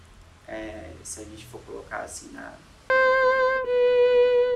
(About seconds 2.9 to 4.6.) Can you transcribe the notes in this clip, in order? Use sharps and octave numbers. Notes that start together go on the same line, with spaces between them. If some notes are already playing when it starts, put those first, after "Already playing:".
Already playing: C5
B4